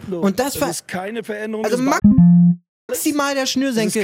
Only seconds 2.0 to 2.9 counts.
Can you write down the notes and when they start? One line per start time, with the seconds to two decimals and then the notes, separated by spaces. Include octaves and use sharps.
2.04 G#3
2.11 C4
2.18 F3